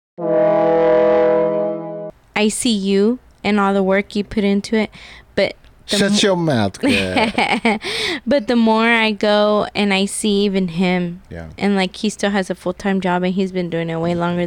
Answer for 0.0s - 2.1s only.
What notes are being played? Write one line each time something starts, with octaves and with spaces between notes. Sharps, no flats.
E3 G#3 D#4 B4 D#5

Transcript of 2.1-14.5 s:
I see you and all the work you put into it, shut your mouth. But the more I go and I see even him yeah. and like he still has a full-time job and he's been doing it way longer